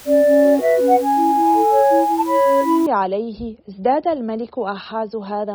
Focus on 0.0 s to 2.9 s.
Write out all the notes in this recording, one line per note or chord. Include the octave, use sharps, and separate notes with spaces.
C#4 D5
C#4
F#4
B4 E5
C#4
F#5
C#4 G#5
E4
E4
A4
C#5
E4
E4
A5
C#5 B5
C#4
E4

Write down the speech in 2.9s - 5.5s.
عليه ازداد الملك أحاز هذا